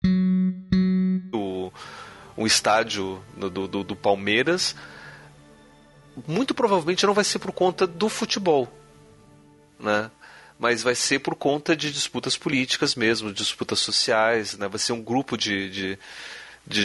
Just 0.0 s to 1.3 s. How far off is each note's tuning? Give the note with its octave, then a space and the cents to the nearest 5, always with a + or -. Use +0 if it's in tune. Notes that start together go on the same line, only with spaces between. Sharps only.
F#3 +5
F#3 +10